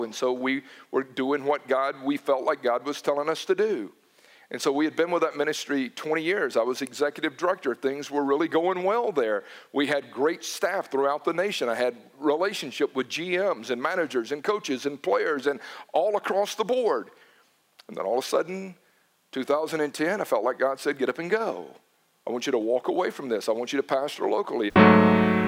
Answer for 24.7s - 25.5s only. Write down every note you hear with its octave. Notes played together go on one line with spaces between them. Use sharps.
G#2 F#3 A3 F#4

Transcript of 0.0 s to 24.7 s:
And so we were doing what God, we felt like God was telling us to do. And so we had been with that ministry 20 years. I was executive director. Things were really going well there. We had great staff throughout the nation. I had relationship with GMs and managers and coaches and players and all across the board. And then all of a sudden, 2010, I felt like God said, get up and go. I want you to walk away from this. I want you to pastor locally.